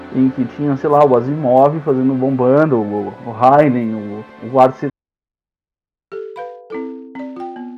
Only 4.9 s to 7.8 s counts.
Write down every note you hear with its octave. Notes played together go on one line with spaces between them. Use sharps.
G4 A4
B4 F5 B5
C4 E4 A4
C4 D5
F4 G5
B3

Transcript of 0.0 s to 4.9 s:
em que tinha, sei lá, o Asimov fazendo bombando, o, o Heinen, o, o Arthur